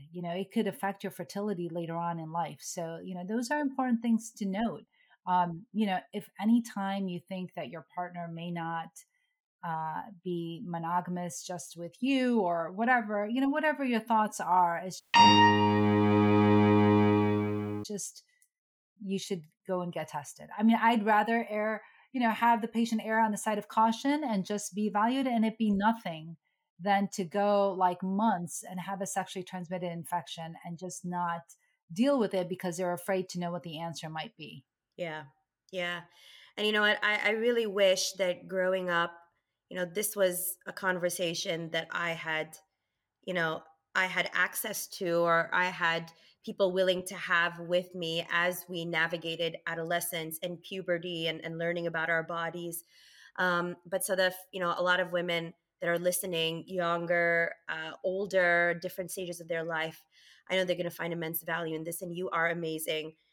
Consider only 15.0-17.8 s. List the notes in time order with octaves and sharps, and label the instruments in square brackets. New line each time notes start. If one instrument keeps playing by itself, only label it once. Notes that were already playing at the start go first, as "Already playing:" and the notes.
[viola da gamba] G#2 [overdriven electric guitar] A#5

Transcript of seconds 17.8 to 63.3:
just you should go and get tested. I mean, I'd rather err you know, have the patient err on the side of caution and just be valued and it be nothing than to go like months and have a sexually transmitted infection and just not deal with it because they're afraid to know what the answer might be. Yeah. Yeah. And you know what? I, I really wish that growing up, you know, this was a conversation that I had, you know, I had access to or I had people willing to have with me as we navigated adolescence and puberty and, and learning about our bodies. Um, but so the you know a lot of women that are listening, younger, uh, older, different stages of their life, I know they're going to find immense value in this, and you are amazing